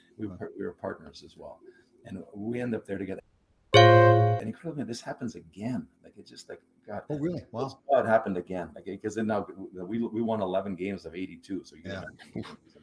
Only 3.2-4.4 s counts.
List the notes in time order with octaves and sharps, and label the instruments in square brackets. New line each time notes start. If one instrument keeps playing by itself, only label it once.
[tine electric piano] A2 [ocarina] F4 [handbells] G#4 C#5 F5 [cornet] C5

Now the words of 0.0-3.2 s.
We were, we were partners as well and we end up there together.